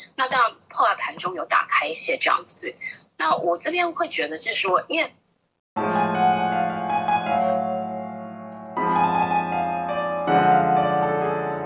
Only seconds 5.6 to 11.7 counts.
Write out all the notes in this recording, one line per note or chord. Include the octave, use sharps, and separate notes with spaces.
A2 F3 G#3 A5
G#5
F#5
F#5
F5
F5
G#5
G#5
A2 F#3 F5
F2 F3 G#3 B5
A5
G#5
A5
G#5
A5
G#5
F5
D5
F#2 D3 F3 G#3 F#5
F5
D5
A4
G#4